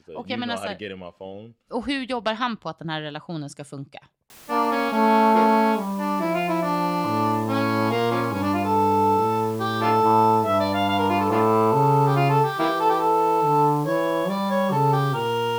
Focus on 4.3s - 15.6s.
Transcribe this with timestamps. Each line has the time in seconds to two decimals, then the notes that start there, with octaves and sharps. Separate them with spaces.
4.50 A#3 D4
4.71 C#4
4.92 A3 C#4
5.35 F3 A#3 C#4
5.78 G3
5.99 D4
6.20 F3 E4
6.34 F4
6.49 E4
6.62 D4
7.06 A2
7.48 C#4
7.91 A#2 A#3
8.11 F3 A#3 C#4
8.32 G2 C#4
8.43 D4
8.54 F4
8.65 A4
9.19 A2
9.60 G4
9.82 D4 F4 A4
10.03 A2
10.46 G2 E5
10.60 D5
10.74 F5
10.89 F5
10.99 A#4
11.10 F4
11.20 A4
11.31 A2 D4 F4 A4
11.73 C#3
12.07 G4
12.16 F4
12.30 A4
12.44 G4
12.58 E3 A#3 E4 G4
12.80 A4
12.90 G4
13.00 A4
13.44 D3
13.86 E3 C#5
14.29 G3 D5
14.50 C#5
14.72 C#3 A4
14.93 G4
15.14 A#2 A#4